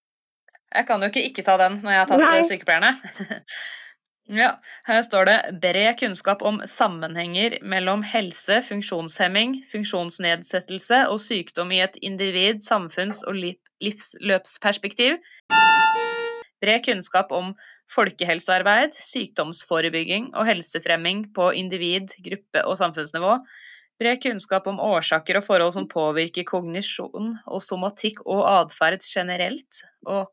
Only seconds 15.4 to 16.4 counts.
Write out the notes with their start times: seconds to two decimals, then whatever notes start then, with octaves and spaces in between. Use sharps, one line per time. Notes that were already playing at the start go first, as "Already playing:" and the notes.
15.51 A5 F6
15.95 A#4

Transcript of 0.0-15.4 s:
Jeg kan jo ikke ikke ta den når jeg har tatt Nei. eh, sykepleierne. ja, her står det bred kunnskap om sammenhenger mellom helse, funksjonshemming, funksjonsnedsettelse og sykdom i et individ-, samfunns- og livsløpsperspektiv.